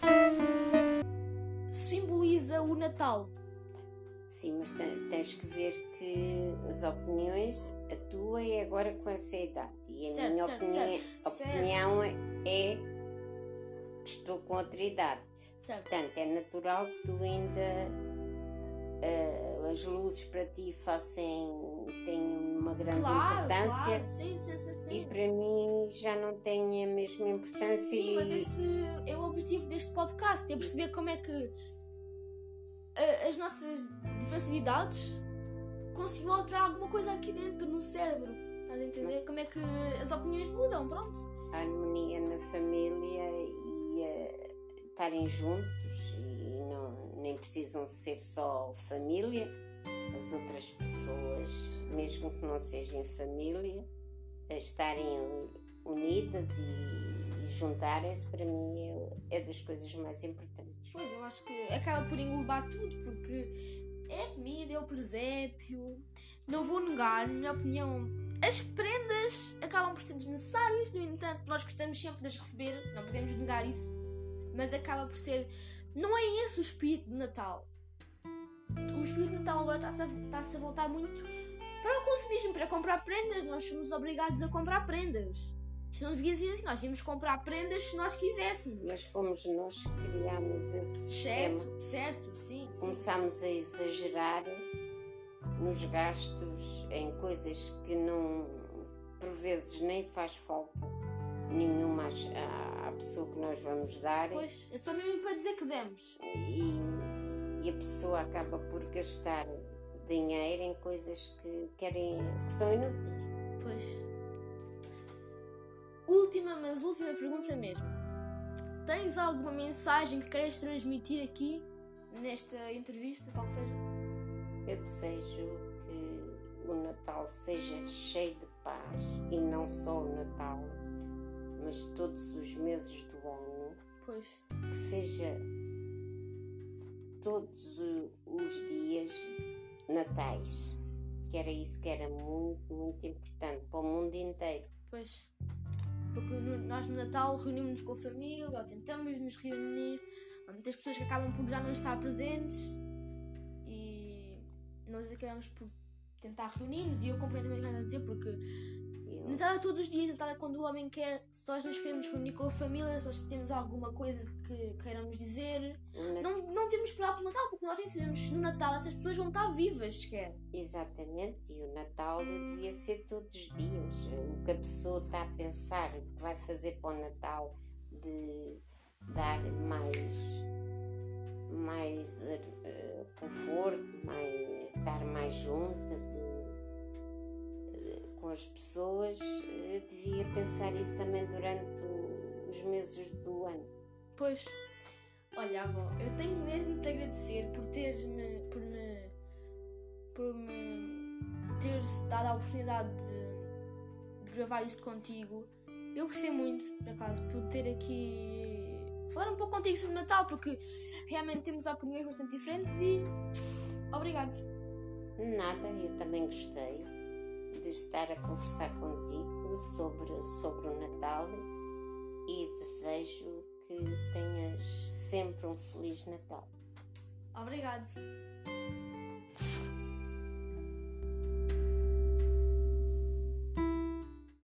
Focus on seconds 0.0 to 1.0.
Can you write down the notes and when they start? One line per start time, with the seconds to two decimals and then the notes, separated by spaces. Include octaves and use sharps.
0.03 E4
0.06 D#4 E5
0.39 D4
0.73 D4 D#5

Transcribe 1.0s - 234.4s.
simboliza o Natal. Sim, mas tens que ver que as opiniões, a tua é agora com essa idade. E a certo, minha certo, opinião, certo, opinião é que estou com outra idade. Certo. Portanto, é natural que tu ainda uh, as luzes para ti façam tenham uma grande claro, importância. Claro. Sim, sim, sim. E para mim já não tem a mesma importância. Sim, e... mas esse é o objetivo deste podcast, é perceber como é que uh, as nossas diversas idades conseguiu alterar alguma coisa aqui dentro no cérebro. Estás a entender? Mas... Como é que as opiniões mudam, pronto. A harmonia na família e uh, estarem juntos e nem precisam ser só família, as outras pessoas, mesmo que não sejam família, estarem unidas e, juntarem-se, para mim é, é das coisas mais importantes. Pois, eu acho que acaba por englobar tudo, porque é comida, é o presépio. Não vou negar, na minha opinião, as prendas acabam por ser desnecessárias, no entanto, nós gostamos sempre de as receber, não podemos negar isso, mas acaba por ser. Não é esse o espírito de Natal. O espírito de Natal agora está-se a, está a voltar muito para o consumismo, para comprar prendas. Nós somos obrigados a comprar prendas. Isto não devia ser assim, nós íamos comprar prendas se nós quiséssemos. Mas fomos nós que criámos esse certo, sistema. Certo, sim. Começámos sim. a exagerar nos gastos em coisas que não, por vezes, nem faz falta nenhuma à, pessoa que nós vamos dar. Pois, é só mesmo para dizer que demos. E, e a pessoa acaba por gastar dinheiro em coisas que querem que são inúteis. Pois. Última, mas última pergunta mesmo. Tens alguma mensagem que queres transmitir aqui nesta entrevista, salve seja? Eu desejo que o Natal seja cheio de paz e não só o Natal, mas todos os meses do ano. Pois. Que seja todos os dias natais. Que era isso que era muito, muito importante para o mundo inteiro. Pois. Porque nós no Natal reunimos-nos com a família, ou tentamos nos reunir. Há muitas pessoas que acabam por já não estar presentes e nós acabamos por tentar reunir-nos. E eu compreendo também o que estás a dizer, porque Natal é todos os dias, Natal é quando o homem quer. Se nós nos queremos reunir com a família, se nós temos alguma coisa que queiramos dizer, não, não temos que esperar pelo Natal, porque nós nem sabemos se no Natal essas pessoas vão estar vivas sequer. Exatamente, e o Natal devia ser todos os dias. O que a pessoa está a pensar, o que vai fazer para o Natal, de dar mais, mais uh, conforto, mais, estar mais junta as pessoas, eu devia pensar isso também durante os meses do ano. Pois, olha, avó, eu tenho mesmo de te agradecer por teres-me, por me, por me teres dado a oportunidade de, de gravar isto contigo. Eu gostei muito, por acaso, por ter aqui falar um pouco contigo sobre Natal, porque realmente temos opiniões bastante diferentes e obrigado. Nada, eu também gostei de estar a conversar contigo sobre, sobre o Natal e desejo que tenhas sempre um Feliz Natal. Obrigado.